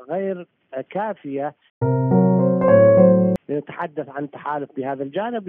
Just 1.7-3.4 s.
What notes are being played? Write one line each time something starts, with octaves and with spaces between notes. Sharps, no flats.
C3 A#4
F#3 A#4
C4 C5
C5
A2 C#5
F#3 C5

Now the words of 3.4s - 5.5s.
نتحدث عن تحالف بهذا الجانب.